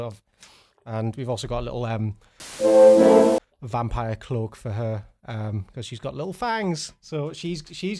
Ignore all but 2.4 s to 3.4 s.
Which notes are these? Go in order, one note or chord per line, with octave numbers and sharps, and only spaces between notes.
A2 C5
F#2 A2 A3 A#3 E4 C5